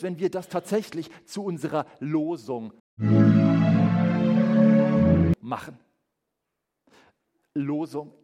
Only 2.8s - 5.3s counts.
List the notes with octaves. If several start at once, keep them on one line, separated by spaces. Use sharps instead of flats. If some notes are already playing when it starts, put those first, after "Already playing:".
A2 E3 G#3 C#4 E5
D3 F3 A3 F5
C5
D3 F#3 A3 C#5
F2 C#3 E3